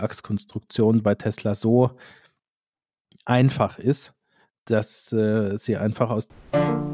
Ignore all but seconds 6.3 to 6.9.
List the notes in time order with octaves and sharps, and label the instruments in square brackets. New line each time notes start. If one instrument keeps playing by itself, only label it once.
[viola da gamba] D3 F3 [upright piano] D4
[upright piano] A#3